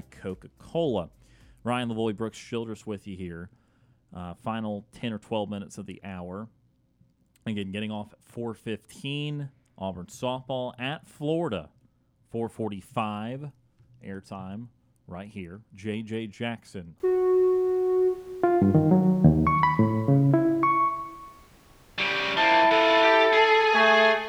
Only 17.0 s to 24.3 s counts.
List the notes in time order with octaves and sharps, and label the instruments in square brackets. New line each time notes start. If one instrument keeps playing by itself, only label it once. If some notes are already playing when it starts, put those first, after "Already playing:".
[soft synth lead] F#4
[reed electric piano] F4
G2
D#3
F#3
D#2
C#6
B5
A2
C#3
E4
C#6
[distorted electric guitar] C#3 G3
[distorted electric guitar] F3 A#3 [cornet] E4 [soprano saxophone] A5
[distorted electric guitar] F4 F#5 [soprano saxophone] A4
[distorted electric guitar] G4
G#4
[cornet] A3 [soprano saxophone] G#5